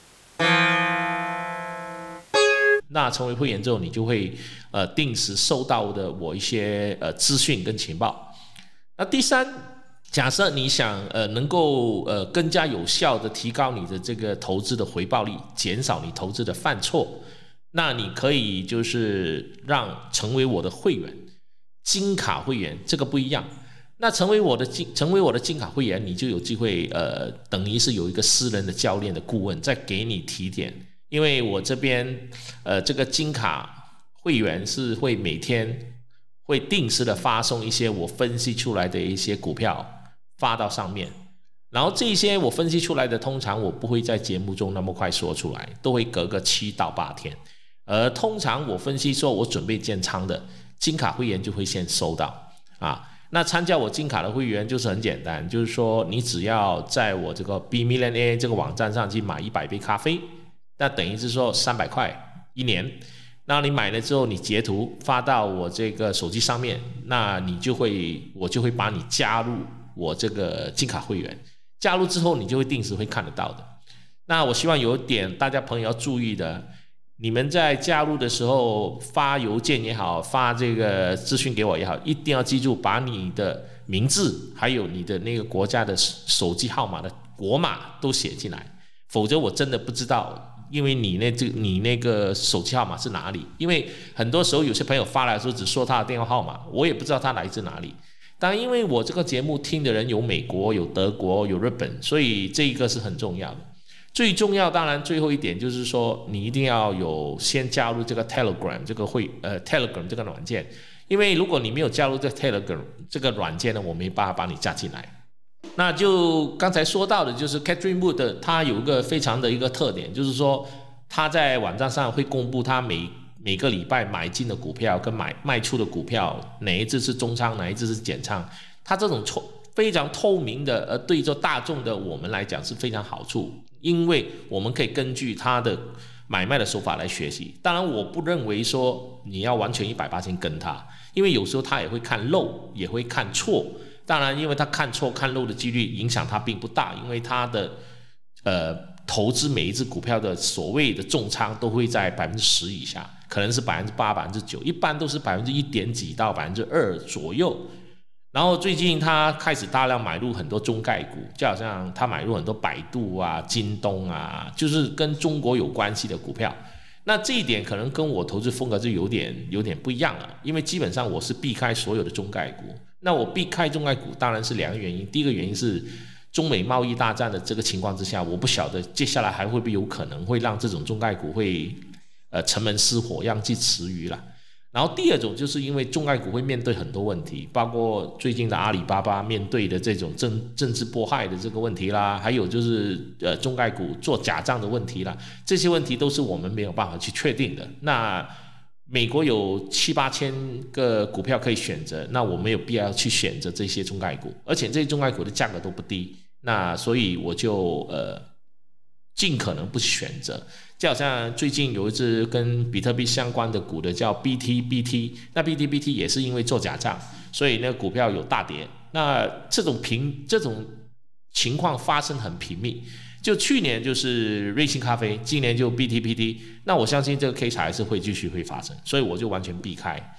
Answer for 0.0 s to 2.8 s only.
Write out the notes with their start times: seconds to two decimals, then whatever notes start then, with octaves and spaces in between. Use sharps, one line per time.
0.39 E3 F3
2.34 G#4 C#5